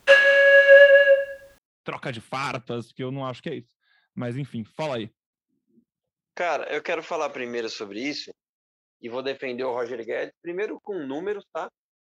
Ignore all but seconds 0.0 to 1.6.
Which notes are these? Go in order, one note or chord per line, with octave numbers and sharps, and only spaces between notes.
C#5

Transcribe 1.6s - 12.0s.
troca de farpas, que eu não acho que é isso. Mas, enfim, fala aí. Cara, eu quero falar primeiro sobre isso e vou defender o Roger Guedes, primeiro com números, tá?